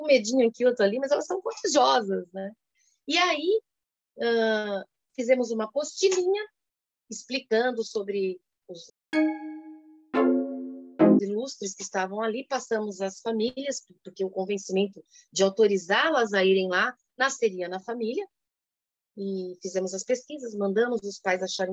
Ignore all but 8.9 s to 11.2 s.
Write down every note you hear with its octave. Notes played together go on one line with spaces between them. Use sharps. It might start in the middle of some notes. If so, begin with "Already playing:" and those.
D#4 G#5 G#6 C#7
C4 F4 A4 C#5 F5
F3 G#3 C4 D#4 E4 F#4